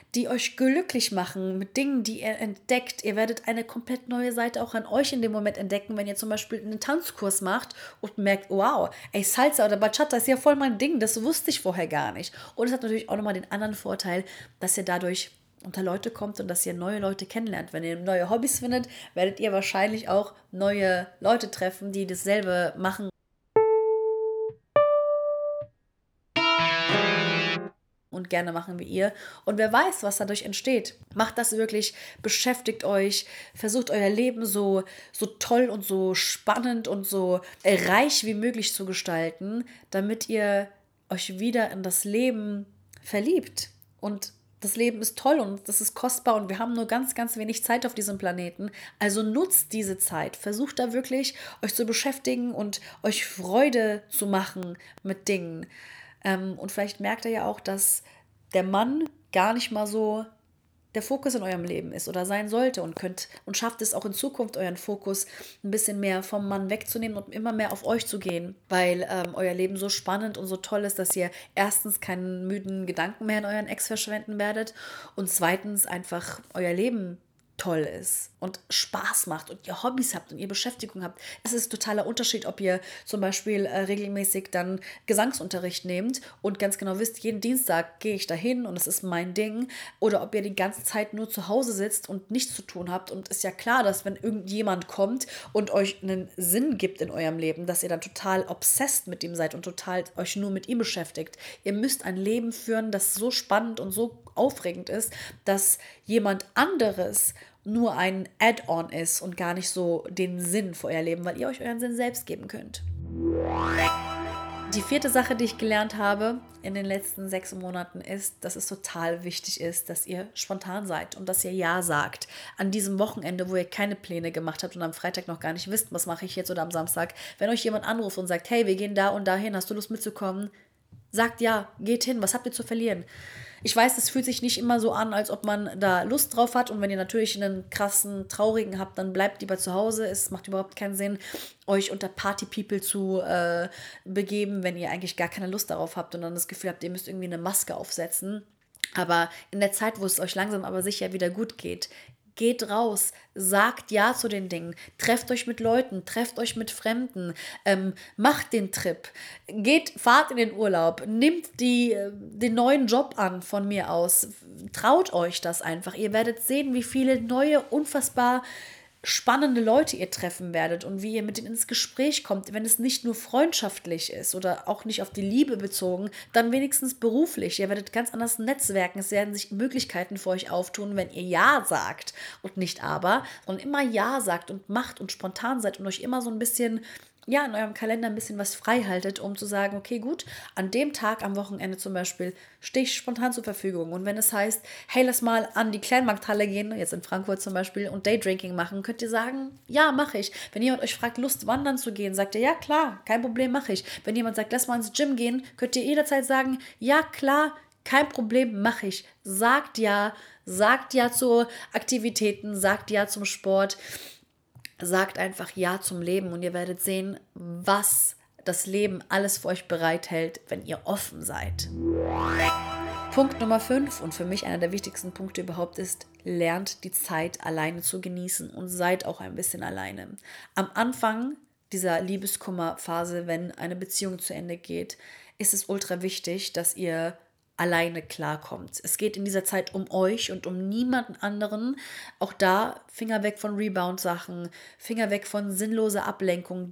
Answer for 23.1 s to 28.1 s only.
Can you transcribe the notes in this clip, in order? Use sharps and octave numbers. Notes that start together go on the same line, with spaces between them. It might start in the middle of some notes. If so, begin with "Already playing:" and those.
A4
D5
E4 A#4
E3
F3 G3 G#3